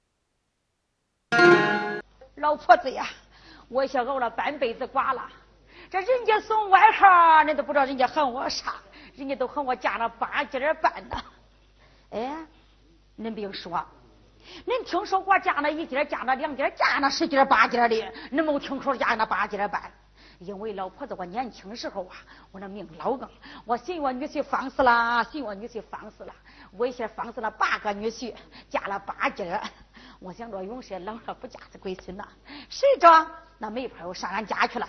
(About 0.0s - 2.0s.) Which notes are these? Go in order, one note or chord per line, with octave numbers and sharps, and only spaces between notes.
A#3
F4
G3
G#3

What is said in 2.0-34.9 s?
老婆子呀，我想熬了半辈子瓜了。这人家送外号，你都不知道人家喊我啥，人家都喊我嫁了八斤半呢。哎，恁别说，恁听说过嫁那一斤、嫁那两斤、嫁那十斤、八斤的，恁没听说嫁那八斤半？因为老婆子我年轻时候啊，我那命老硬，我寻我女婿放肆了，寻我女婿放肆了，我一下放肆了八个女婿，嫁了八斤。我想着永世老了不嫁这龟孙呐，谁知道那媒婆又上俺家去了？